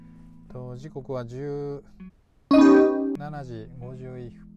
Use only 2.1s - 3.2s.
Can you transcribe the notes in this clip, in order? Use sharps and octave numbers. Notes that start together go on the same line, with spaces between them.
B3 C#4 D#4 G4 D#5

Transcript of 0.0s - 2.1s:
と時刻は17